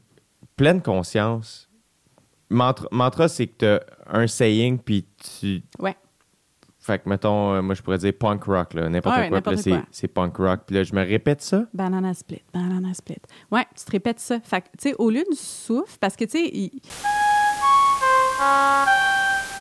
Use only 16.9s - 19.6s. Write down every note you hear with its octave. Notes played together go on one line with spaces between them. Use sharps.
G#5
C#6
C5
C#4
G5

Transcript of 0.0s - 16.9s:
pleine conscience. Mantra, mantra, c'est que tu as un saying, puis tu. Ouais. Fait que, mettons, euh, moi, je pourrais dire punk rock, là. N'importe Ouais, quoi. Puis là, n'importe c'est- quoi. c'est punk rock. Puis là, je me répète ça. Banana split, banana split. Ouais, tu te répètes ça. Fait que, tu sais, au lieu du souffle, parce que, tu sais, il,